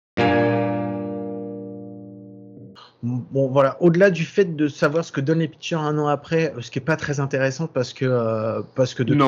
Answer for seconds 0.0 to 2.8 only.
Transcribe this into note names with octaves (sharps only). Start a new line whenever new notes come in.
G2 A#2 A#3 G#5